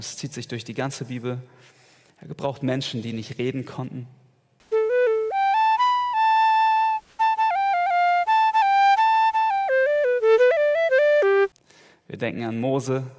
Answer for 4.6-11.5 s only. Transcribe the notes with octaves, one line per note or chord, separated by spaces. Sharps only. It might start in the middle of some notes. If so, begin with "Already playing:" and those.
A4
B4
A4
G5
A5
B5
A5
A5
A5
F5
G5
F5
G5
F5
A5
A5
G5
A5
A5
G5
C5
D5
B4
A4
B4
E5
D5
E5
C5
D5
G4